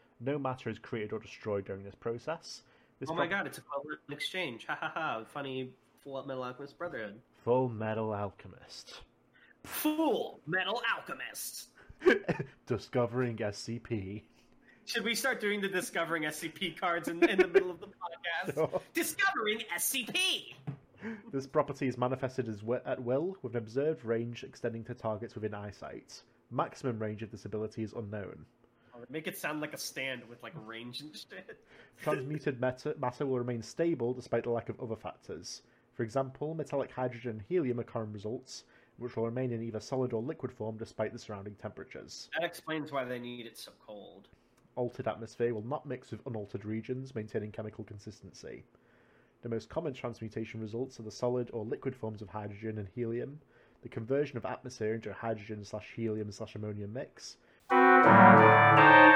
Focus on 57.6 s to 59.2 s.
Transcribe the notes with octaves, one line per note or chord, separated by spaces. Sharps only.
C4 F#4 B4
A2 D3 F#3 G3 A#3
A2 D3 D5
D#4 C5 C#5 G5 A5 A#5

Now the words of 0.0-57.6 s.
No matter is created or destroyed during this process. This Oh my prop- god, it's equivalent exchange. Ha ha ha. Funny Full Metal Alchemist Brotherhood. Full Metal Alchemist. Fool! Metal Alchemist! Discovering SCP. Should we start doing the Discovering SCP cards in, in the middle of the podcast? No. Discovering SCP! This property is manifested as wi- at will, with an observed range extending to targets within eyesight. Maximum range of this ability is unknown. Make it sound like a stand with like range and shit. Transmuted matter, matter will remain stable despite the lack of other factors. For example, metallic hydrogen and helium are results, which will remain in either solid or liquid form despite the surrounding temperatures. That explains why they need it so cold. Altered atmosphere will not mix with unaltered regions, maintaining chemical consistency. The most common transmutation results are the solid or liquid forms of hydrogen and helium, the conversion of atmosphere into a hydrogen slash helium slash ammonia mix,